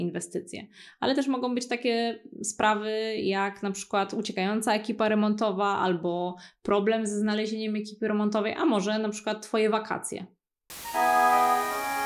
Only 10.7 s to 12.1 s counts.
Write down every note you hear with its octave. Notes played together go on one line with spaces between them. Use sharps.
A#5
B3 E4 G#4 E5 G#5
D#5 G5
C#4
G#4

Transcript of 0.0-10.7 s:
inwestycje, ale też mogą być takie sprawy, jak na przykład uciekająca ekipa remontowa albo problem ze znalezieniem ekipy remontowej, a może na przykład Twoje wakacje.